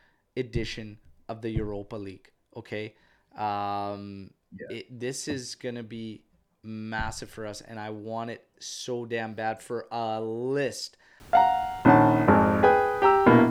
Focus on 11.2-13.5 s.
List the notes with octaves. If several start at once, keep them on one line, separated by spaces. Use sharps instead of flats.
F5 F#5 A#5
A#1 D#3 C#4 F#5 A5
G#1 F2 G#4
G#4 B4 G5 G#5
G4 G5 A#5 E6
A#1 B2 A#3 E4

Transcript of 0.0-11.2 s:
edition of the Europa League. Okay. Um, Yeah. it, this is going to be massive for us, and I want it so damn bad for a list,